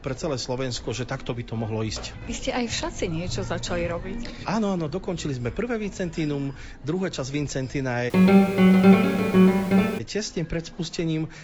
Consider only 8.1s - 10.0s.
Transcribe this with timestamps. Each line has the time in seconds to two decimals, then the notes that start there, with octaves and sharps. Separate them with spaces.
8.14 F#3
8.28 G3
8.58 F#3
8.74 F#3
8.84 G3
8.92 A3
9.03 C#4
9.18 A3
9.34 F#3
9.47 G3
9.71 G3
9.78 A3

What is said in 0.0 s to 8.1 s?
pre celé Slovensko, že takto by to mohlo ísť. Vy ste aj všetci niečo začali robiť. Áno, áno, dokončili sme prvé Vincentínum, druhá časť Vincentína